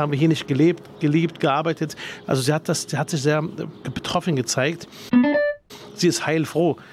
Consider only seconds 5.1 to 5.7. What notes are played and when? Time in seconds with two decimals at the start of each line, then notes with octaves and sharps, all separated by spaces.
5.13 B3
5.24 D4
5.34 D5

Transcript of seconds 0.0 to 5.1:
Haben wir hier nicht gelebt, geliebt, gearbeitet? Also sie hat, das, sie hat sich sehr äh, betroffen gezeigt.